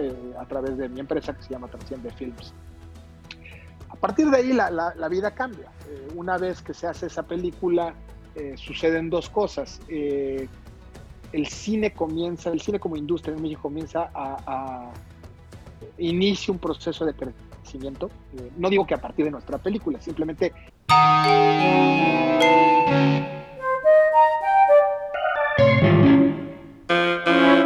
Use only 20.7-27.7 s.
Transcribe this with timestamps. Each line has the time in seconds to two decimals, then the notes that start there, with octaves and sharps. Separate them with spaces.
20.90 D#3 F#5 A#5 D#6
21.24 G#4 F#5 G5
21.59 F#3 C#4 G#5
21.99 C3 B3 E4
22.41 B4 A5 C7
22.87 D2 G2 F#3 C#4
23.58 C5
23.84 D#5
24.13 A#5
24.43 G5
24.68 D5
25.14 D#5 F5 F#5
25.36 D5 A5
25.58 A2 C3 C#5 C6
25.82 G#2 D#3 E3 G3 F4
26.03 C#4 E4
26.90 F3
27.26 F3 C#4 E4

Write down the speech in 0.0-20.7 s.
Eh, a través de mi empresa que se llama Transciende Films. A partir de ahí la, la, vida cambia. Eh, una vez que se hace esa película, eh, suceden dos cosas. el cine comienza, el cine como industria en México comienza a, a inicia un proceso de crecimiento. no digo que a partir de nuestra película, simplemente